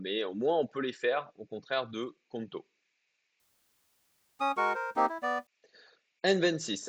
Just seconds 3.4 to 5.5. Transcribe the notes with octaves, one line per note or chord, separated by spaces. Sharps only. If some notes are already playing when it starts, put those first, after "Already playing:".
C#4 D#6
G#3 F#4 A#4 C#6
A#4 C5
A#3 C4 D#4 G4
E4
B3 D5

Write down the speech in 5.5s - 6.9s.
N26.